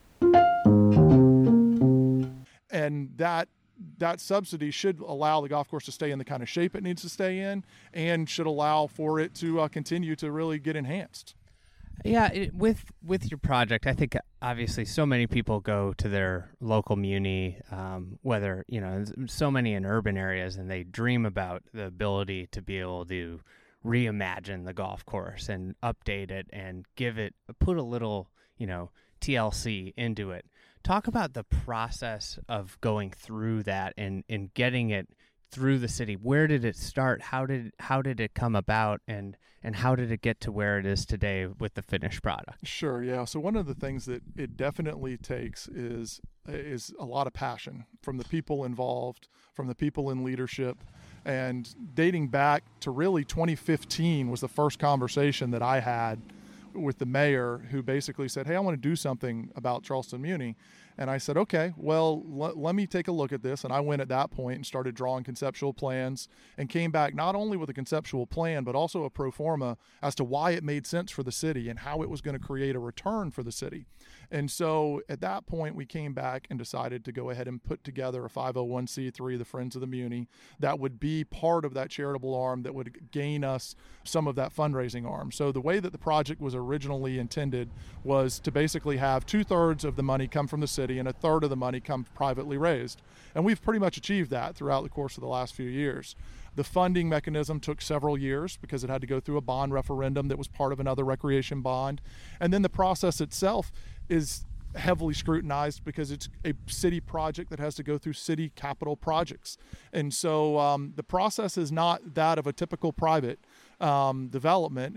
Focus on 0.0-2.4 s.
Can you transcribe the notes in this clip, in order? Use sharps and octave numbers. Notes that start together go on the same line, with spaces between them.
F4
F5
G#2
D#2
C3
A#3
C3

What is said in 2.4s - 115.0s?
And that that subsidy should allow the golf course to stay in the kind of shape it needs to stay in and should allow for it to uh, continue to really get enhanced. Yeah, it, with with your project, I think obviously so many people go to their local muni, um, whether you know so many in urban areas, and they dream about the ability to be able to reimagine the golf course and update it and give it put a little you know TLC into it. Talk about the process of going through that and and getting it through the city. Where did it start? How did how did it come about and and how did it get to where it is today with the finished product? Sure, yeah. So one of the things that it definitely takes is is a lot of passion from the people involved, from the people in leadership. And dating back to really 2015 was the first conversation that I had with the mayor who basically said, Hey, I want to do something about Charleston Muni. And I said, okay, well, l- let me take a look at this. And I went at that point and started drawing conceptual plans and came back not only with a conceptual plan, but also a pro forma as to why it made sense for the city and how it was going to create a return for the city. And so at that point, we came back and decided to go ahead and put together a 501c3, the Friends of the Muni, that would be part of that charitable arm that would gain us some of that fundraising arm. So the way that the project was originally intended was to basically have two thirds of the money come from the city and a third of the money come privately raised. And we've pretty much achieved that throughout the course of the last few years. The funding mechanism took several years because it had to go through a bond referendum that was part of another recreation bond. And then the process itself is heavily scrutinized because it's a city project that has to go through city capital projects. And so um, the process is not that of a typical private um, development.